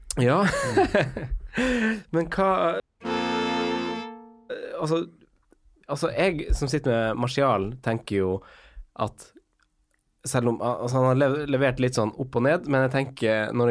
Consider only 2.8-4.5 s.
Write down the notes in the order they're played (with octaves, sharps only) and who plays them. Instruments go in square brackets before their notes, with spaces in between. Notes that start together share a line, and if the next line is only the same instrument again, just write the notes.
[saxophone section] F2 [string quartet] A#3 A4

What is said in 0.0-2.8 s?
Ja. Men hva